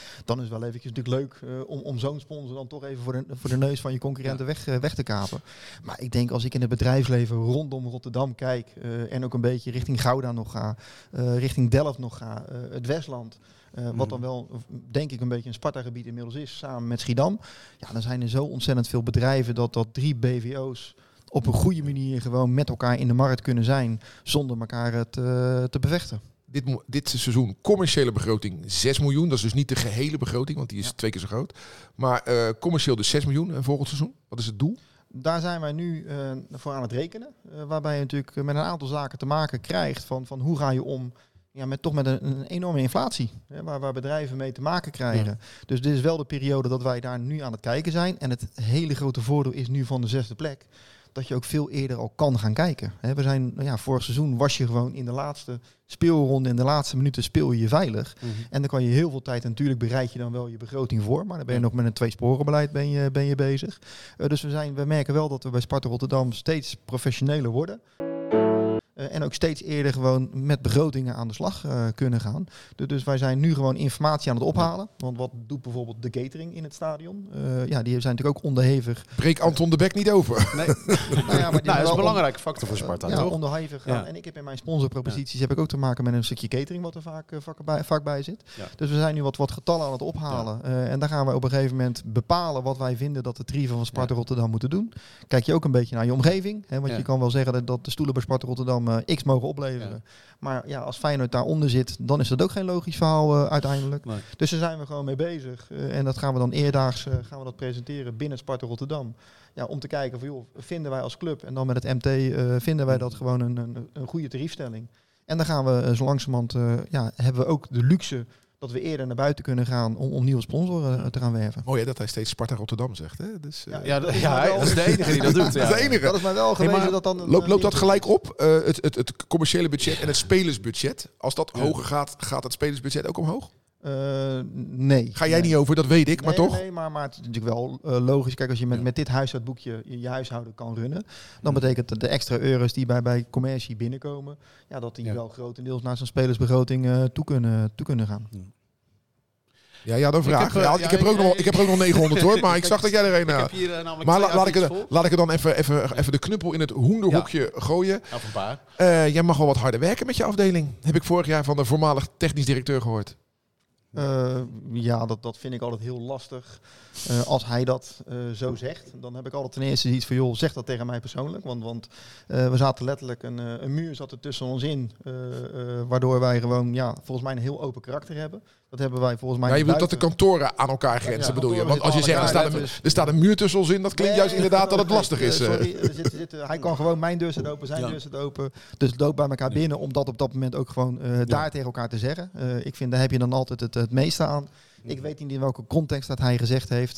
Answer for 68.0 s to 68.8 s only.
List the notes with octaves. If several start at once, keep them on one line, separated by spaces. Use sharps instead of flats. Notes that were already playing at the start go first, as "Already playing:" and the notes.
Already playing: E3 C#4
A2 F#3 A3 E4 A4